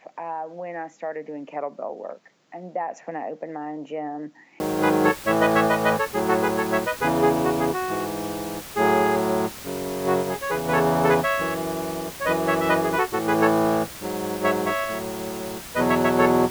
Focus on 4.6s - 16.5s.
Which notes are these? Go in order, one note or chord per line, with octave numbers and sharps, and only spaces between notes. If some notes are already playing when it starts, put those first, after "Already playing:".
Already playing: G#2 D#3 F#3
G#4 B4
A4 C#5
A2 E3 C#5 E5
B4 D#5
C#5 E5
B4 D#5
B4 D#5
A4 C#5
A2 F#3 G#4
F#4 A4
G#4 B4
A4 C#5
C#5 E5
B4 D#5
E2 C#3 E3 G#4 B4
G#4
F#4
G#4
F#4
G#2 E3
A2 F#3 G#4
F#2 C#3 F#3
F#4
G#4
C#5
E2 C#3 E3 G#4 B4
B4
A4 C#5
A4
G#4 B4
C#5 E5
F#2 E3
C#5
F#2 E3 B4 D#5
C#5 E5
E5
B4 D#5
G#4
B4
F#4 A4
A2 E3 F#4 A4
G#4 B4
A4 C#5
G#2 F#3
C#5 E5
C#5 E5
A2 F#3
E2 B2 F#3 B4 D#5
C#5 E5
C#5 E5
A4 C#5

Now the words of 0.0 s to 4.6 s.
uh, when I started doing kettlebell work. And that's when I opened my own gym